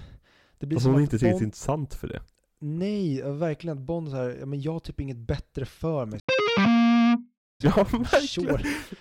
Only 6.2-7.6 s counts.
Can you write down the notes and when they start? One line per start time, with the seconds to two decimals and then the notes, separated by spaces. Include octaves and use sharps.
6.29 C5
6.38 G#4
6.48 A#4
6.57 G3
6.66 A#3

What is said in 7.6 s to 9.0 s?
så Ja verkligen! sure.